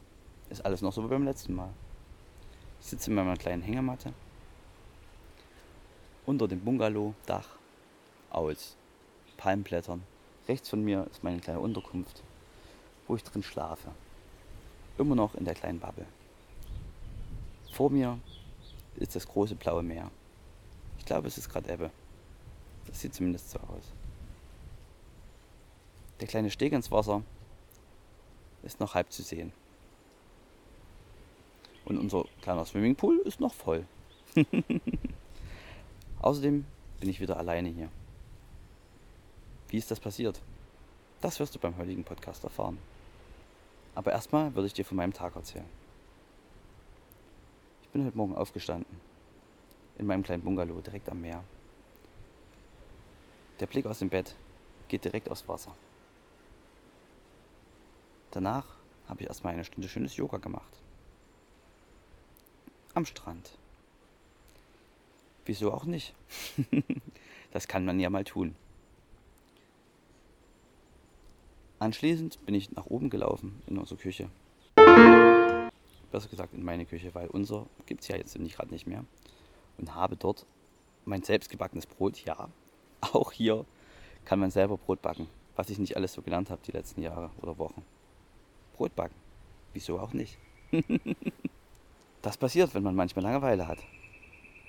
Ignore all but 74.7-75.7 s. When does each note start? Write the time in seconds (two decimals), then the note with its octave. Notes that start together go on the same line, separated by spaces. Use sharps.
74.78 A4
74.87 F4
74.96 A#3
75.06 F4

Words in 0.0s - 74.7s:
ist alles noch so wie beim letzten Mal. Ich sitze in meiner kleinen Hängematte unter dem Bungalow-Dach aus Palmblättern. Rechts von mir ist meine kleine Unterkunft, wo ich drin schlafe. Immer noch in der kleinen Bubble. Vor mir ist das große blaue Meer. Ich glaube, es ist gerade Ebbe. Das sieht zumindest so aus. Der kleine Steg ins Wasser ist noch halb zu sehen. Und unser kleiner Swimmingpool ist noch voll. Außerdem bin ich wieder alleine hier. Wie ist das passiert? Das wirst du beim heutigen Podcast erfahren. Aber erstmal würde ich dir von meinem Tag erzählen. Ich bin heute Morgen aufgestanden. In meinem kleinen Bungalow direkt am Meer. Der Blick aus dem Bett geht direkt aufs Wasser. Danach habe ich erstmal eine Stunde schönes Yoga gemacht am Strand. Wieso auch nicht? das kann man ja mal tun. Anschließend bin ich nach oben gelaufen in unsere Küche.